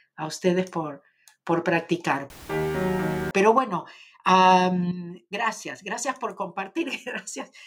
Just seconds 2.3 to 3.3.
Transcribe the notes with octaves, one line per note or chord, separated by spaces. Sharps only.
D#2 G4
F#3
D#2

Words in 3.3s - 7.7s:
Pero bueno, gracias, gracias por compartir, gracias.